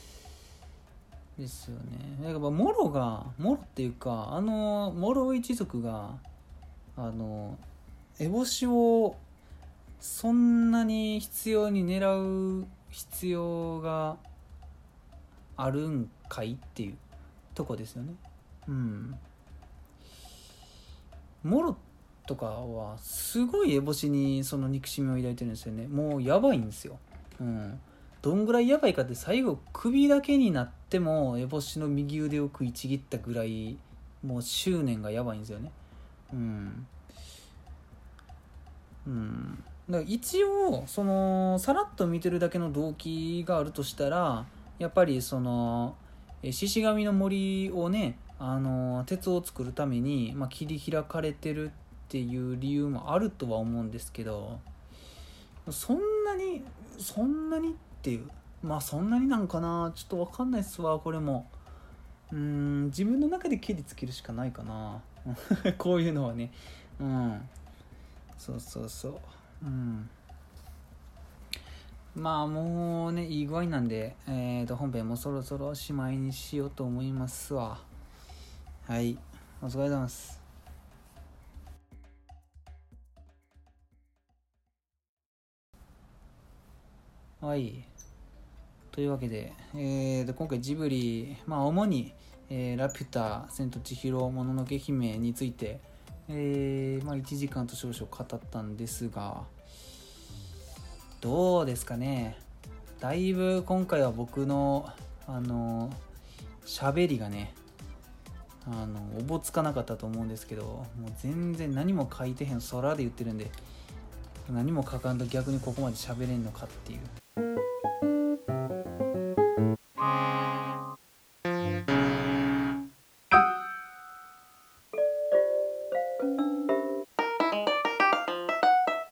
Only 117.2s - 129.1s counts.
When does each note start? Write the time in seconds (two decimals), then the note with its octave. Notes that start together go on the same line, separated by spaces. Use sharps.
117.37 A#3
117.57 B4
117.84 G#5
118.02 D4
118.48 C3
118.70 F#3
118.85 F2
119.00 C4
119.14 F#3
119.37 G#4
119.57 A2
119.98 C#3 G#3 C4 C6 D6 D#6
121.45 F3
121.61 G2
121.88 B1 C#3 C#4
122.21 C#4
123.31 F#5 D#6 E6 G6 D7
124.93 A4 D5
125.32 F4 G4 C5 D5
125.92 C5 F5
126.20 C#4 B4
126.38 D4 D#4 E6
126.69 G4 A#4 C5 E5 B5
127.19 A#4
127.40 E4
127.52 G#3
127.67 D5
127.85 A#4
128.00 G4
128.13 F5
128.28 F3
128.49 E5
128.63 F#5
128.87 E5